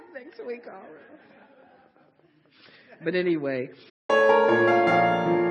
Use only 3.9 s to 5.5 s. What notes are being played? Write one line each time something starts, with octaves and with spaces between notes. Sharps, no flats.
A3 C#5
A#4
A#2 C#5
F5
A#1 F5
F3